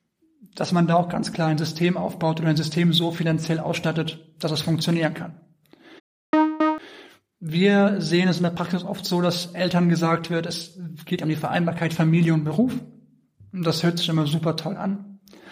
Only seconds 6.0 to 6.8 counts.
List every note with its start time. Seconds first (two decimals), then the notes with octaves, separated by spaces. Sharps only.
6.33 D#4
6.60 D#4